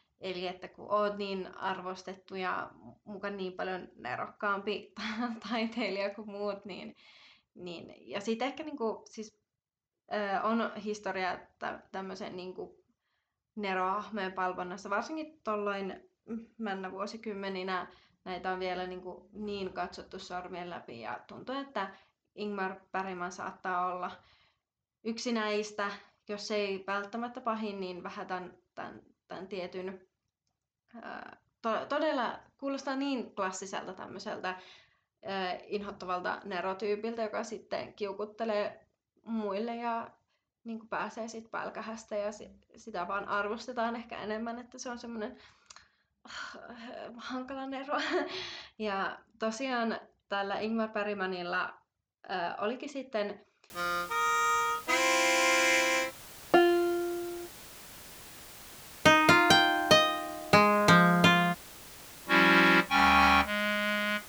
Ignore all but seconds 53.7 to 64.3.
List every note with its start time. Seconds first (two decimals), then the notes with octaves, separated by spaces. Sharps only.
53.76 F3
54.11 A#4 D#6
54.89 C4 E4 F4
56.54 F4
59.05 D#4
59.29 F4
59.50 G5
59.91 D#5
60.53 G#3
60.88 F3
61.24 F4
62.28 F3 G3 C#4 E4 F#4
62.90 D2 G3 C#4 G5 G#5 C#6
63.46 G#3